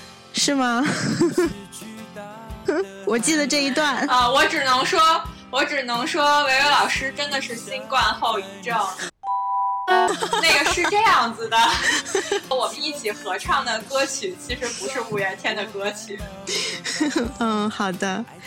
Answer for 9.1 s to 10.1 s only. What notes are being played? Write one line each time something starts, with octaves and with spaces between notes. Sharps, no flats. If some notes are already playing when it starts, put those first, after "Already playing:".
G5 B5
A#3 F#4 F5 A5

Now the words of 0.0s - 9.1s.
是吗？我记得这一段。啊、我只能说，我只能说，维维老师真的是新冠后遗症。